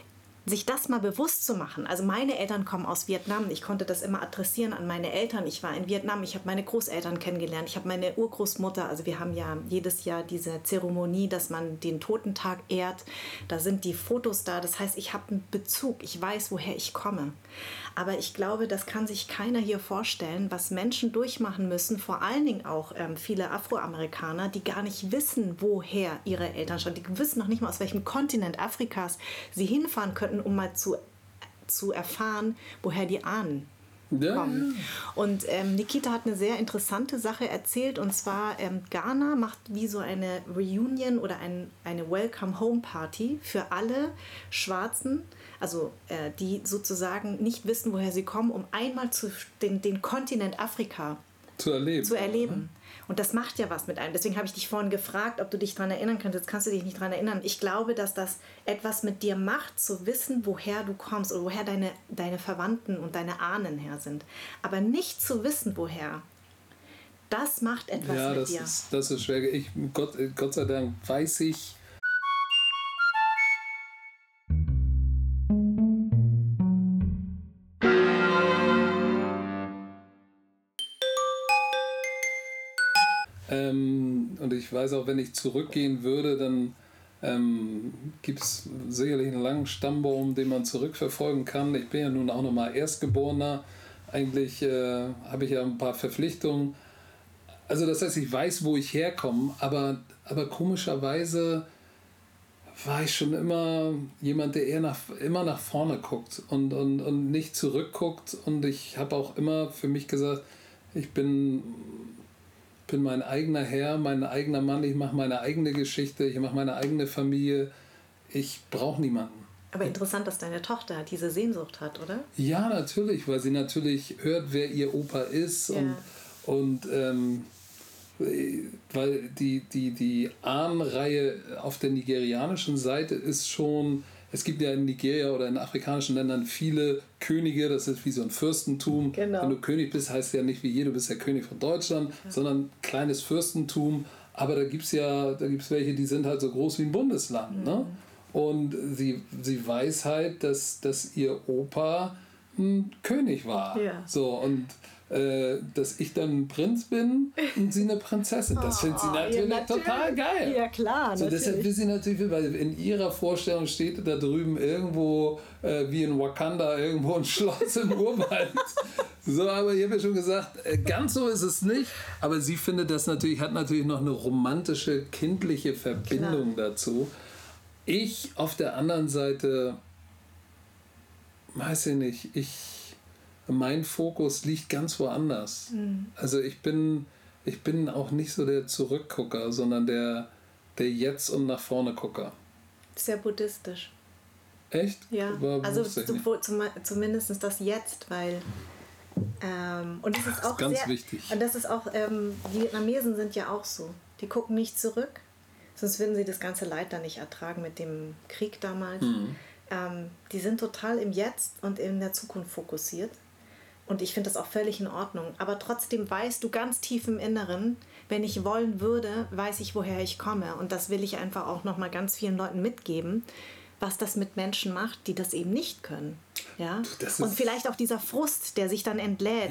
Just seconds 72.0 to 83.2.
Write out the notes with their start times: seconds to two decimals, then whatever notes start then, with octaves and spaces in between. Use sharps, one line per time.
72.03 F#6
72.22 C#6
72.51 F7
72.72 C#6
72.98 F6
73.14 A5
73.37 C#7
74.50 D#2
74.68 C2
75.50 G#3
75.78 A3
76.12 A#2
76.60 F#3
77.01 E1
77.83 G2 F3 A#3 F#4 C5 F6
80.79 G7
81.02 C5
81.17 D6
81.49 G#5
81.73 C5
82.04 C7
82.23 C7
82.78 F#6
82.95 G#5